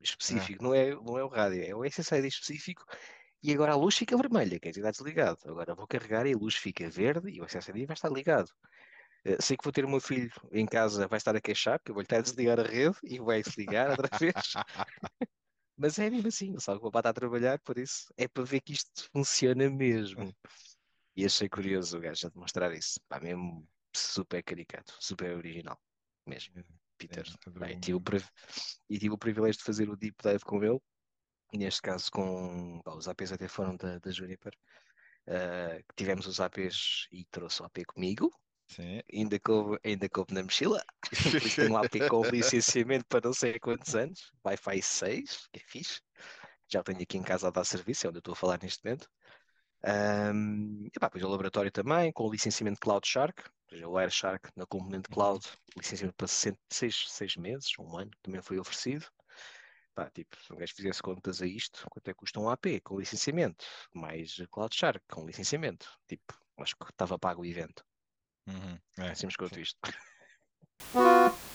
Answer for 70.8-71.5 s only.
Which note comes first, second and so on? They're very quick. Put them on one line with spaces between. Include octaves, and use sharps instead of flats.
B3 F#4 F4